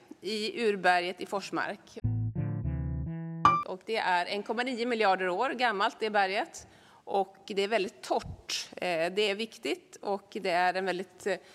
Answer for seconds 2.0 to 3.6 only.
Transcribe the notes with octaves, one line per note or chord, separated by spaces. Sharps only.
A1 A2 B3
A2 D3 F3
D2 C3 E3
E3
D6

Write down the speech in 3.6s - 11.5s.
Och det är 1,9 miljarder år gammalt, det berget. Och det är väldigt torrt. Eh, det är viktigt och det är en väldigt eh,